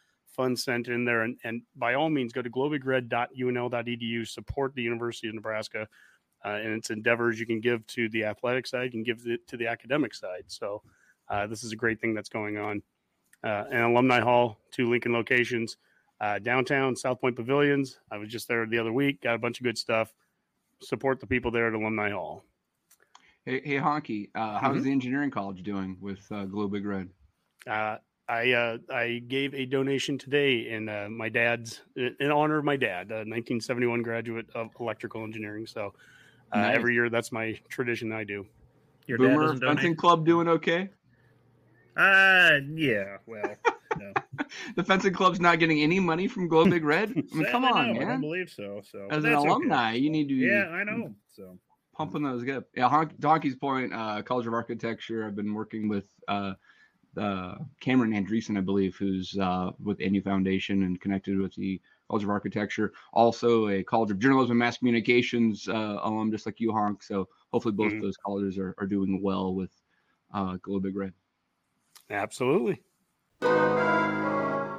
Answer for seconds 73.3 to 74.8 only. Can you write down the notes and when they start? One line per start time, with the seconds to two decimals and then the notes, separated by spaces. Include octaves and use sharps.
73.42 G#1 F3 B3 D#4 F#4 B4 C5
73.76 D#3 E4 F5
74.22 C3 C#4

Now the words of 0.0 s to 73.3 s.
funds sent in there. And, and by all means, go to globigred.unl.edu. Support the University of Nebraska uh, and its endeavors. You can give to the athletic side, you can give it to the academic side. So uh, this is a great thing that's going on. Uh, and Alumni Hall, two Lincoln locations, uh, downtown, South Point Pavilions. I was just there the other week, got a bunch of good stuff. Support the people there at Alumni Hall. Hey, hey Honky, uh, how's Mhm. the engineering college doing with uh, Glow Big Red? Uh, I uh, I gave a donation today in uh, my dad's in honor of my dad, a 1971 graduate of electrical engineering. So uh, Nice. every year that's my tradition. I do. Your dad Boomer doesn't fencing club doing okay? Uh, yeah. Well, no. The fencing club's not getting any money from Glow Big Red. I mean, come Sadly, on, no, I don't believe so. So As an that's okay. alumni, you need to Yeah, I know. So pumping those good. Yeah, Hon- Donkey's point, uh, College of Architecture. I've been working with uh, uh, Cameron Andreessen, I believe, who's uh, with NU Foundation and connected with the College of Architecture. Also, a College of Journalism and Mass Communications uh, alum, just like you, Honk. So hopefully, both Mhm. those colleges are, are doing well with uh, Glow Big Red. Absolutely.